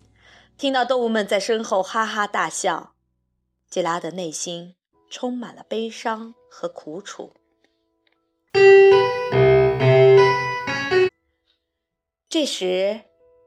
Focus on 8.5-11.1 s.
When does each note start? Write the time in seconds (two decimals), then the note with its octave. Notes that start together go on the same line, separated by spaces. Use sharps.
8.55 G4
8.92 B4
9.32 C2
9.80 C3
10.18 B4
10.67 C#4
10.91 F#4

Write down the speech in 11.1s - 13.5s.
这时，